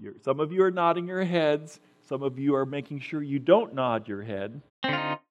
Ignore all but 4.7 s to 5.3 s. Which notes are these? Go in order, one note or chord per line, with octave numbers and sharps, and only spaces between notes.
D3 C4 D#4 F4